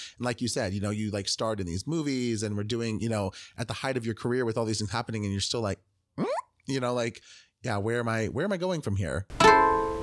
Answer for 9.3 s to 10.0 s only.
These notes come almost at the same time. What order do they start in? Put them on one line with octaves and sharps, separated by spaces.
E4 A4 C5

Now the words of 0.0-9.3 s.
And like you said you know you like starred in these movies and we're doing you know at the height of your career with all these things happening and you're still like mm? you know like yeah where am i where am i going from here?